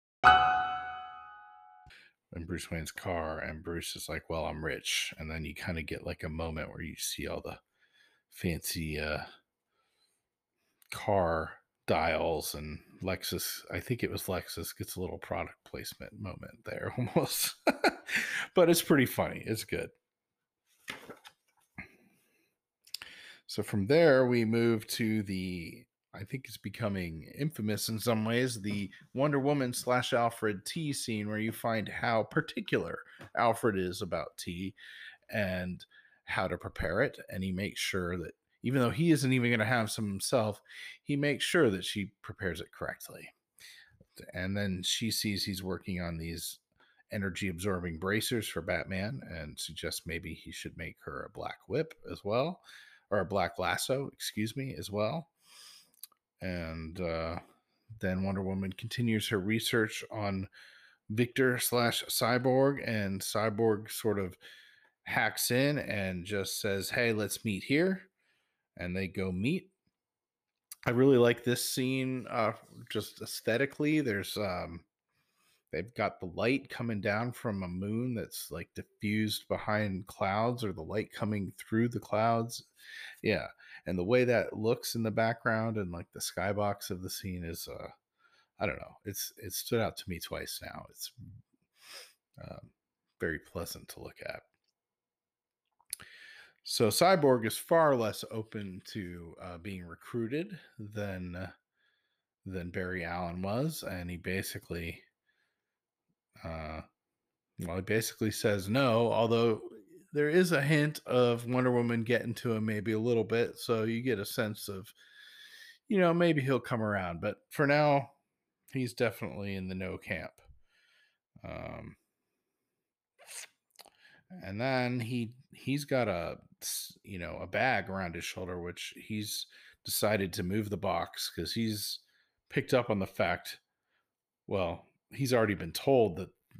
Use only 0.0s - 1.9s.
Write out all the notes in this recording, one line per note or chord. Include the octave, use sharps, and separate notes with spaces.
F#5 G#5 D#6 E6 F#6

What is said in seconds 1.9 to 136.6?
in Bruce Wayne's car, and Bruce is like, "Well, I'm rich," and then you kind of get like a moment where you see all the fancy uh, car dials and Lexus. I think it was Lexus gets a little product placement moment there almost, but it's pretty funny. It's good. So from there, we move to the I think it's becoming infamous in some ways the Wonder Woman slash Alfred tea scene where you find how particular Alfred is about tea and how to prepare it. And he makes sure that even though he isn't even going to have some himself, he makes sure that she prepares it correctly. And then she sees he's working on these energy absorbing bracers for Batman and suggests maybe he should make her a black whip as well, or a black lasso, excuse me, as well. And uh, then Wonder Woman continues her research on Victor slash Cyborg, and Cyborg sort of hacks in and just says, Hey, let's meet here and they go meet. I really like this scene uh, just aesthetically. There's um, they've got the light coming down from a moon that's like diffused behind clouds or the light coming through the clouds. Yeah. And the way that looks in the background and like the skybox of the scene is uh I don't know. It's it stood out to me twice now. It's uh, very pleasant to look at. So Cyborg is far less open to uh, being recruited than than Barry Allen was, and he basically, uh, well, he basically says no. Although there is a hint of Wonder Woman getting to him maybe a little bit, so you get a sense of, you know, maybe he'll come around. But for now, he's definitely in the no camp. Um, and then he he's got a you know a bag around his shoulder which he's decided to move the box because he's picked up on the fact well he's already been told that